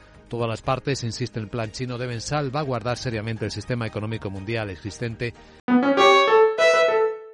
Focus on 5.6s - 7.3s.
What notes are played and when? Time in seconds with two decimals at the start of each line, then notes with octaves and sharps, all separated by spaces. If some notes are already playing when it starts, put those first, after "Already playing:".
5.68 B3
5.83 C#4
5.97 G4 C#5
6.28 A4
6.58 B4 E5
6.74 B4
6.88 A4